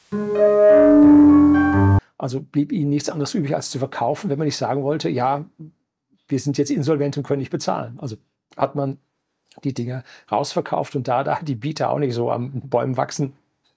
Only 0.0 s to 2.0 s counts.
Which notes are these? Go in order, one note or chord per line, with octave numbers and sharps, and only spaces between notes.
G#3
D#5
D4
F1
C#6
G5
G2